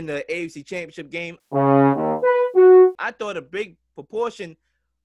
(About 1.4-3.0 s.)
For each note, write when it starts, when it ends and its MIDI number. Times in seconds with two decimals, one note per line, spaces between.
1.53 1.89 49
1.95 2.13 39
2.23 2.43 71
2.55 2.84 66